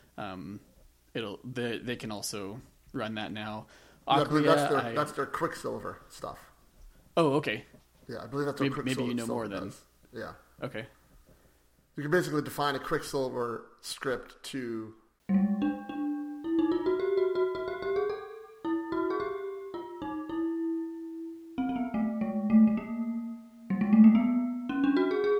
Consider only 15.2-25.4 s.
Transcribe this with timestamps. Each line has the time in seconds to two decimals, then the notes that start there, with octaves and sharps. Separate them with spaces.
15.29 G3
15.34 G#3
15.62 D4
15.89 D4
16.44 E4
16.59 D#4
16.72 F4
16.86 F#4
17.00 G4
17.17 F#4
17.35 F#4
17.55 F#4
17.68 G4
17.82 G4
17.96 G#4
18.10 A4
18.65 E4
18.92 F#4
19.10 G#4
19.20 G4
19.74 F4
20.02 D#4
20.29 E4
21.58 C4
21.69 C4
21.76 B3
21.94 A3
22.21 G#3
22.50 A3
22.67 A3
22.77 A#3
23.70 G3
23.81 G#3
23.93 A3
24.04 A#3
24.15 B3
24.69 C#4
24.84 D4
24.97 F#4
25.11 G#4
25.24 G#4